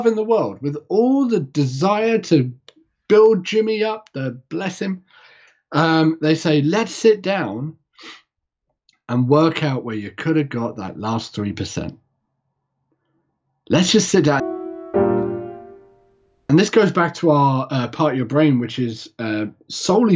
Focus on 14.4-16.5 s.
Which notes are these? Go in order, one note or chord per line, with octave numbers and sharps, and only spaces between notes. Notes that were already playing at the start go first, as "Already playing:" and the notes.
Already playing: E4 F#4
A#2 G3 A#3 D4 F4 G4